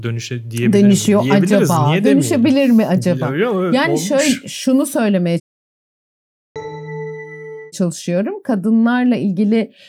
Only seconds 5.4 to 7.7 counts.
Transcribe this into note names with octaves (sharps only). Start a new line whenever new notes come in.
D#3 A4 B6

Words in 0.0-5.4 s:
Dönüşe diyebilir Dönüşüyor acaba. Niye Dönüşebilir mi acaba? Ya, ya, yani olmuş. şöyle şunu söylemeye